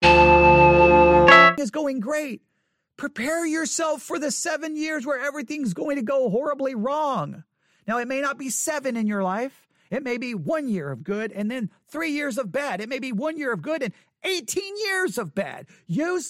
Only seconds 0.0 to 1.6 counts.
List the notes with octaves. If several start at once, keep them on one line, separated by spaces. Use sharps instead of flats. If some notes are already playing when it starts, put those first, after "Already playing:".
D2 F3 A5
C#4 C#5 E5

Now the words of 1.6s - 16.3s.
is going great, prepare yourself for the seven years where everything's going to go horribly wrong. Now, it may not be seven in your life. It may be one year of good and then three years of bad. It may be one year of good and 18 years of bad. Use